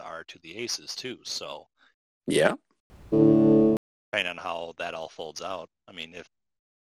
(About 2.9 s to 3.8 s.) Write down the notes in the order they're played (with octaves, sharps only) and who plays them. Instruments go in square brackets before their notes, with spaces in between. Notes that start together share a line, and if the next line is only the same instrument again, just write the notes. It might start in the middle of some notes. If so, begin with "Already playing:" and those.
[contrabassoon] A2 [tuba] D3